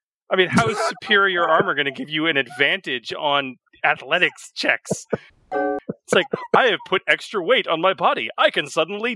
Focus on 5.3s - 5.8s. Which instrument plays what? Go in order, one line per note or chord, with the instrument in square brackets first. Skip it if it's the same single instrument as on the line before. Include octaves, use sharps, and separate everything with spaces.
[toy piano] D4 G#4 C#5 F#5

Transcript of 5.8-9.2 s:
It's like I have put extra weight on my body. I can suddenly